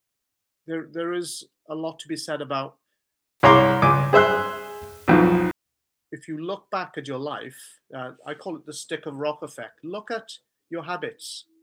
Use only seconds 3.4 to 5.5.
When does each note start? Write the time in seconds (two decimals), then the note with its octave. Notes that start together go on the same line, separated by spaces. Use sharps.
3.43 C2 C#5 A#5 C6 D6
3.82 C#2 G#5 D6
4.13 G#4 C5 E5 C6 F#6
5.08 B1 F2 G#2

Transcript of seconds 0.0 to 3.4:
there, there is a lot to be said about